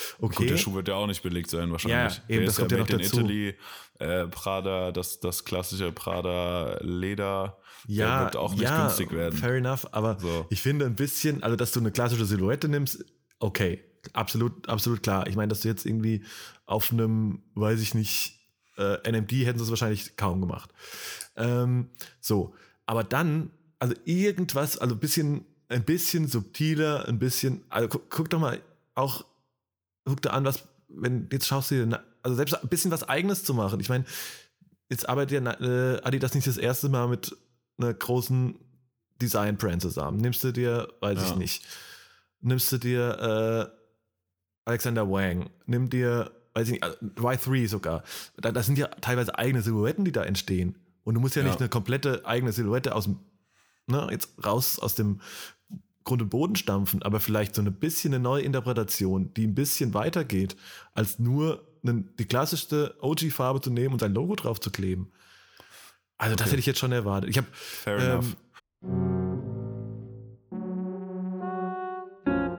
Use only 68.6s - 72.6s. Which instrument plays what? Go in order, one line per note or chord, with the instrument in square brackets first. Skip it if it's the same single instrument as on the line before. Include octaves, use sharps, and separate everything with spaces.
[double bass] F#2 C3
A1
[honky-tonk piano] D2 [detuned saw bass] F#3
[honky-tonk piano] G4
[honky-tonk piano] G3 [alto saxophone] F#4
[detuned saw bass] B1 [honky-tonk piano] F#2 A2 [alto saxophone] F3 [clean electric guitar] C#4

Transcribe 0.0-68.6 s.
Okay. Gut, der Schuh wird ja auch nicht billig sein wahrscheinlich. Ja, eben, Der das kommt ja made noch dazu. Italy, äh, Prada, das, das klassische Prada Leder. ja, wird auch nicht ja, günstig werden. Fair enough, aber So. ich finde ein bisschen, also dass du eine klassische Silhouette nimmst, okay, absolut, absolut klar. Ich meine, dass du jetzt irgendwie auf einem, weiß ich nicht, äh, NMD hätten sie es wahrscheinlich kaum gemacht. Ähm, so, aber dann, also irgendwas, also ein bisschen, ein bisschen subtiler, ein bisschen, also guck, guck doch mal auch, guck dir an, was, wenn, jetzt schaust du dir, also selbst ein bisschen was Eigenes zu machen. Ich meine, jetzt arbeitet ja äh, Adidas nicht das erste Mal mit einer großen Design-Brand zusammen. Nimmst du dir, weiß Ja. ich nicht, nimmst du dir äh, Alexander Wang, nimm dir, weiß ich nicht, äh, Y3 sogar. Da, das sind ja teilweise eigene Silhouetten, die da entstehen. Und du musst ja, Ja. nicht eine komplette eigene Silhouette aus dem, ne, jetzt raus aus dem Grund und Boden stampfen, aber vielleicht so ein bisschen eine neue Interpretation, die ein bisschen weitergeht, als nur einen, die klassischste OG-Farbe zu nehmen und sein Logo drauf zu kleben. Also das hätte ich jetzt schon erwartet. Ich habe ähm,